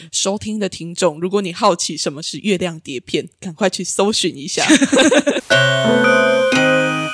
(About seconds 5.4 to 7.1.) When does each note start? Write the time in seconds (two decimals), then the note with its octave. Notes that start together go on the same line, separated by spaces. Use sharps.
5.50 C3 C#5 E5 F#6 G6 G7
5.84 A3 B3
6.04 C5 D#6 F#6 D7
6.52 G#2 D#3 C4 D#7 F#7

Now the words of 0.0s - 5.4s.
收听的听众，如果你好奇什么是月亮碟片，赶快去搜寻一下。